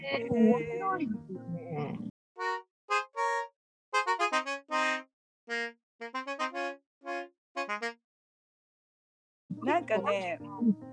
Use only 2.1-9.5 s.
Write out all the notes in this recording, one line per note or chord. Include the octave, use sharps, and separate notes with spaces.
F#4 A#4
G#4 C5
A#4 C#5
G#4 C5
F#4 A#4
F4 G#4
C4 D#4
C#4
C4 D#4
A#3
A#3
C4
C#4
C4 D#4
C#4 F4
C#4 F4
C#4 F4
G#3
A#3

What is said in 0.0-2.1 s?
面白いですよね。